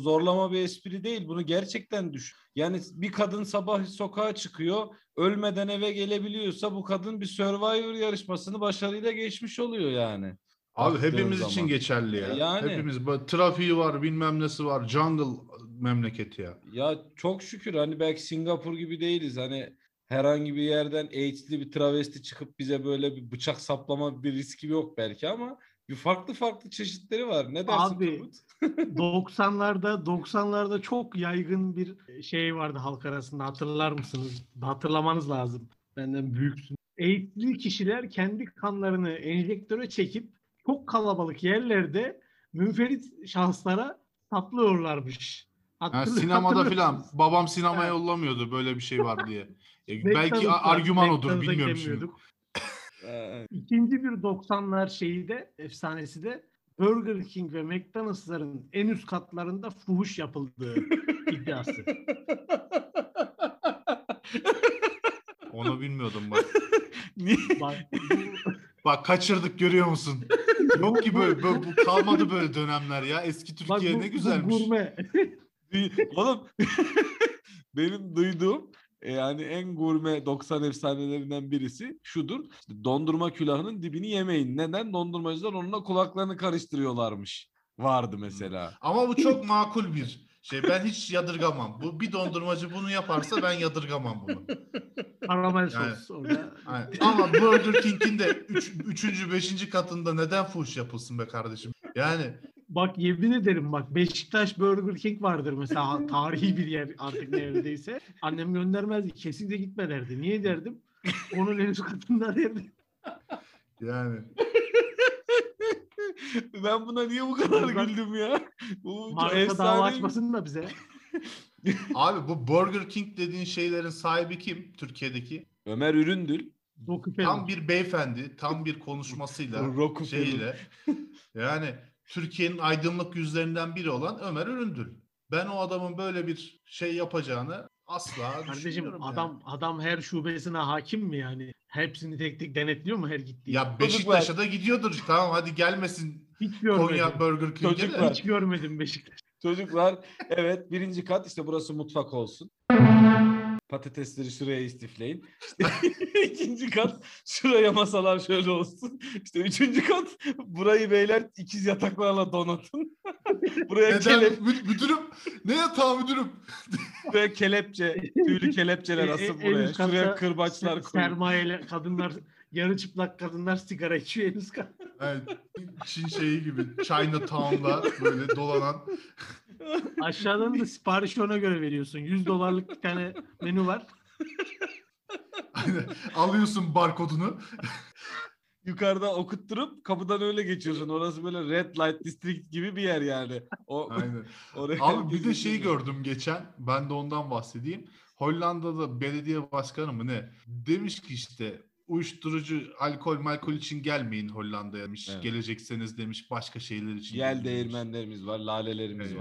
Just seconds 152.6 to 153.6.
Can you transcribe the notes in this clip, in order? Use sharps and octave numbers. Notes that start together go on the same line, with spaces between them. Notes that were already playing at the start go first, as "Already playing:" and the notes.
B3
A3
B2
A3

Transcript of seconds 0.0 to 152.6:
Zorlama bir espri değil. Bunu gerçekten düş. Yani bir kadın sabah sokağa çıkıyor. Ölmeden eve gelebiliyorsa bu kadın bir Survivor yarışmasını başarıyla geçmiş oluyor yani. Abi hepimiz zaman. için geçerli ya. Yani. Hepimiz trafiği var, bilmem nesi var. Jungle memleketi ya. Ya çok şükür hani belki Singapur gibi değiliz. Hani herhangi bir yerden AIDS'li bir travesti çıkıp bize böyle bir bıçak saplama bir riski yok belki ama bir farklı farklı çeşitleri var. Ne dersin Abi, Turgut? 90'larda 90'larda çok yaygın bir şey vardı halk arasında hatırlar mısınız? Hatırlamanız lazım. Benden büyüksün. Eğitimli kişiler kendi kanlarını enjektöre çekip çok kalabalık yerlerde münferit şahıslara saplıyorlarmış. Ha, Hatırlıyor- sinemada filan babam sinemaya Ha. yollamıyordu böyle bir şey var diye. E, belki argüman odur bilmiyorum şimdi. İkinci bir 90'lar şeyi de efsanesi de Burger King ve McDonald's'ların en üst katlarında fuhuş yapıldığı iddiası. Onu bilmiyordum bak. Bak, Bak kaçırdık görüyor musun? Yok ki böyle, böyle bu kalmadı böyle dönemler ya. Eski Bak Türkiye bu, ne bu güzelmiş. gurme. Oğlum benim duyduğum e, yani en gurme 90 efsanelerinden birisi şudur. İşte dondurma külahının dibini yemeyin. Neden? Dondurmacılar onunla kulaklarını karıştırıyorlarmış. Vardı mesela. Ama bu çok makul bir şey. Ben hiç yadırgamam. Bu bir dondurmacı bunu yaparsa ben yadırgamam bunu. Karamel Yani- sos orada. Ama Burger King'in de 3. Üç, 3. 5. katında neden fuhuş yapılsın be kardeşim? Yani Bak yemin ederim bak Beşiktaş Burger King vardır mesela tarihi bir yer artık neredeyse. Annem göndermezdi. Kesinlikle gitme derdi. Niye derdim? Onun en üst katında derdi. yani ben buna niye bu kadar güldüm ya? Bu Marka dava açmasın da bize. abi bu Burger King dediğin şeylerin sahibi kim Türkiye'deki? Ömer Üründül. Tam bir beyefendi, tam bir konuşmasıyla, şeyle. Yani Türkiye'nin aydınlık yüzlerinden biri olan Ömer Üründül. Ben o adamın böyle bir şey yapacağını asla Kardeşim düşünmüyorum yani. adam adam her şubesine hakim mi yani? Hepsini tek tek denetliyor mu her gittiği? Ya Beşiktaş'a da gidiyordur. Tamam hadi gelmesin hiç görmedim. Konya Burger King'e de. Hiç görmedim Beşiktaş. Çocuklar evet birinci kat işte burası mutfak olsun.